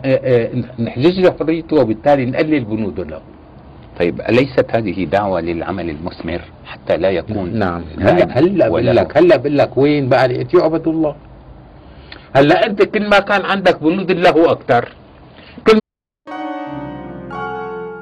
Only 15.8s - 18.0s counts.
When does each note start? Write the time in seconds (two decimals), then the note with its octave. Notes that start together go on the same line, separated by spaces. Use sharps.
16.27 D4 D#4 C#5 F#5
16.67 C2 C#3 F3
17.31 A4 F#5 G#5 C#6 F6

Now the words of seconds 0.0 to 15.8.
آه، آه، نحجز له حريته وبالتالي نقلل بنوده له. طيب أليست هذه دعوة للعمل المثمر حتى لا يكون نعم. هلا هلا بقول لك هلا بقول لك وين بقى؟ لقيت يعبد الله. هلا أنت كل ما كان عندك بنود له أكثر كل